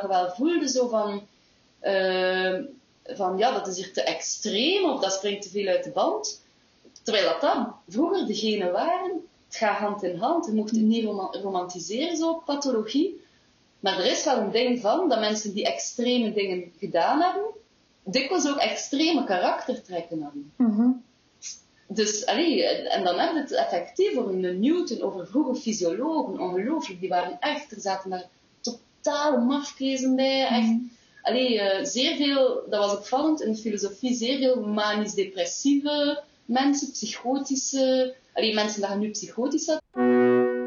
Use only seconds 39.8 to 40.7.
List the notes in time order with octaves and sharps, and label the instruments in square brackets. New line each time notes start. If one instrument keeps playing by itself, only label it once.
[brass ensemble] B3 F#4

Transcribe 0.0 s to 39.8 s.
je wel voelde zo van, ehm, van ja, dat is hier te extreem of dat springt te veel uit de band. Terwijl dat dan vroeger degene waren, het gaat hand in hand. Je mocht het niet roma- romantiseren, zo, pathologie. Maar er is wel een ding van dat mensen die extreme dingen gedaan hebben, dikwijls ook extreme karaktertrekken hadden. Dus, allee, en dan heb je het effectief over een Newton, over vroege fysiologen, ongelooflijk, die waren echt, er zaten daar totaal mafkezen bij, echt. Allee, eh, zeer veel, dat was opvallend in de filosofie, zeer veel manisch-depressieve mensen, psychotische, allee, mensen dat je nu psychotisch zou